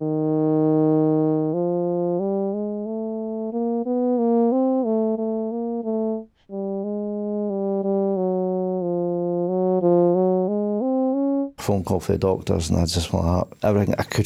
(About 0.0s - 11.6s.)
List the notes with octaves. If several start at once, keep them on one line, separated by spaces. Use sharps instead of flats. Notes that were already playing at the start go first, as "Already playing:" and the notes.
Already playing: D#3
F3
G3
G#3
A3
A#3
B3
A#3
C4
A3
A3
A#3
A3
G3
G#3
G3
G3
F#3
F3
F#3
F3
F#3
G#3
C4
C#4